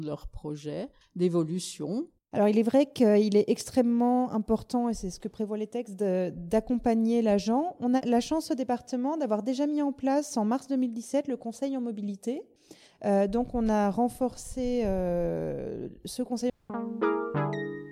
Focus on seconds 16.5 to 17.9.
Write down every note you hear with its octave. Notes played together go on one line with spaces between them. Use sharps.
G#3 A#3
E4 G#4 A#4 D6 F6
D3 G3 D4 E4 G#4
A#6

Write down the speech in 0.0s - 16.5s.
de leur projet d'évolution? Alors il est vrai qu'il est extrêmement important, et c'est ce que prévoient les textes, d'accompagner l'agent. On a la chance au département d'avoir déjà mis en place en mars 2017 le Conseil en mobilité, donc on a renforcé euh, ce conseil